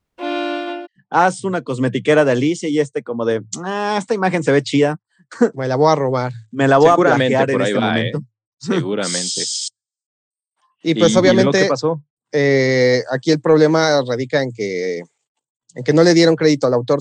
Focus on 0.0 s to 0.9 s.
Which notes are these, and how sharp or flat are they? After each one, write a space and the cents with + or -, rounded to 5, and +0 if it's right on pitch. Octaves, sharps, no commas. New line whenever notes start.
D4 +0 F4 +0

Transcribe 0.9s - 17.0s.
haz una cosmetiquera de Alicia y este como de, ah, esta imagen se ve chida, Me la voy a robar. me la voy a Seguramente plagiar en por ahí este va, ¿eh? Seguramente. Y pues obviamente eh, aquí el problema radica en que, en que no le dieron crédito al autor.